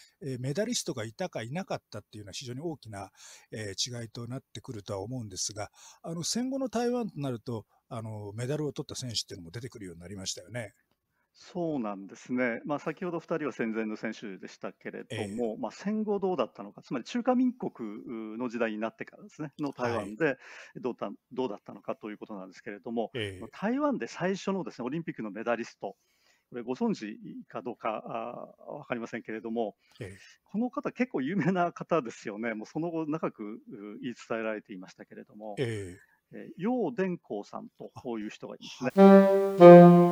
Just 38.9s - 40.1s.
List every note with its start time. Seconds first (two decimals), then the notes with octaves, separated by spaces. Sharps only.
38.97 G3
39.60 F3